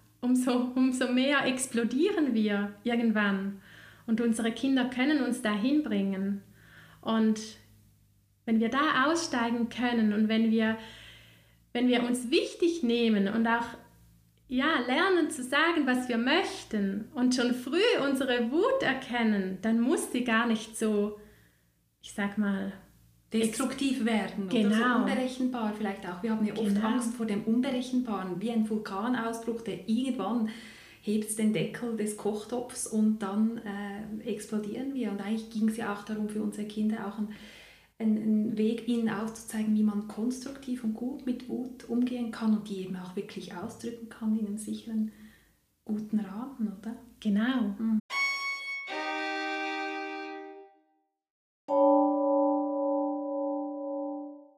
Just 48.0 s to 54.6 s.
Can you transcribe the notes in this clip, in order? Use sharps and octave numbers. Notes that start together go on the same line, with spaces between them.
C#6
D#4 G4
D4 C#5 D5 G5 A5 B5